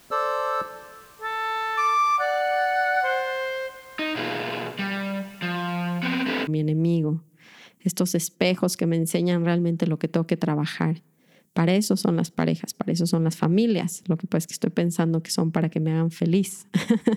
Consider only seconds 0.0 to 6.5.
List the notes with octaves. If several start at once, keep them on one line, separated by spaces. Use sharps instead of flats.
A4 C5 D5 E6
A4
D6
D5 F#5
C5
D#4
B2 A#3 F4 G#4
G3
F3
B3 C4
A3 C4 D4 G4 A4 B4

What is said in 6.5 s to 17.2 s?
mi enemigo. Estos espejos que me enseñan realmente lo que tengo que trabajar. Para eso son las parejas, para eso son las familias. Lo que pasa es que estoy pensando que son para que me hagan feliz.